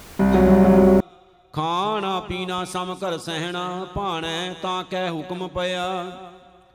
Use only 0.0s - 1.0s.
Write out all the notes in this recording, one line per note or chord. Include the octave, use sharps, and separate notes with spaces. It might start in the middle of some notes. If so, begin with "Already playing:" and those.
C2
F#3
C2
F#3
F#3